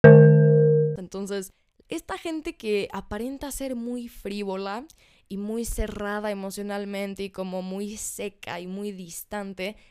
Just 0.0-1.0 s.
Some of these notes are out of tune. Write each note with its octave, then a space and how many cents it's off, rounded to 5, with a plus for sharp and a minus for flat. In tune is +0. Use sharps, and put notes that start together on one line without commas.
D#3 -45 A#4 +0